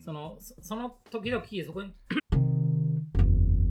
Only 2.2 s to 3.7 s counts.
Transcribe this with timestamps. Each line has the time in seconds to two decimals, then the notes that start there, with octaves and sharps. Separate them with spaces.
2.32 C3 D#3
3.15 F#1 E2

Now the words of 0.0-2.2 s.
その、そその時々そこに